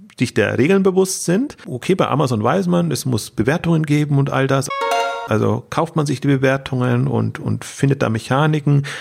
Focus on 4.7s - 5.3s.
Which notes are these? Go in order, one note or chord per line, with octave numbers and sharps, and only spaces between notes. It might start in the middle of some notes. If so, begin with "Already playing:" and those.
Already playing: C#5
A#4
F5
A#4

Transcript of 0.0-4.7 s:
sich der Regeln bewusst sind. Okay, bei Amazon weiß man, es muss Bewertungen geben und all das.